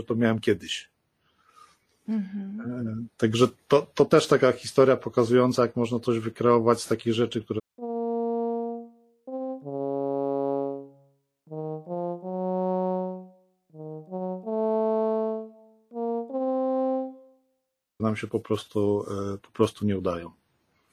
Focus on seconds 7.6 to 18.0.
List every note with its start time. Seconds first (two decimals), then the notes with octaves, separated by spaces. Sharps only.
7.80 A#3
9.27 C4
9.64 C#3
11.49 D#3
11.86 F3
12.24 F#3
13.72 D#3
14.09 F#3
14.46 A3
15.94 A#3
16.31 C4